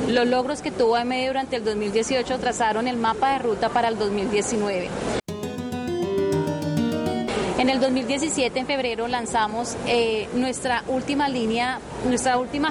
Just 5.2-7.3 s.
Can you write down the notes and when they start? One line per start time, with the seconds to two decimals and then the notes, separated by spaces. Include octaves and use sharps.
5.28 G#3
5.43 B3
5.58 B3
5.72 B3
5.87 F4
6.02 G3
6.18 D4
6.32 D#3
6.47 D4
6.62 D4
6.77 A#3
6.92 D#4
7.06 F#4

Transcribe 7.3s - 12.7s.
En el 2017, en febrero, lanzamos eh, nuestra última línea, nuestra última